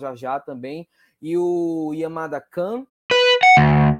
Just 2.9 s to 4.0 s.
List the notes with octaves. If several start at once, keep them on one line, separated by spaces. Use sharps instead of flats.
B4
F#5
D2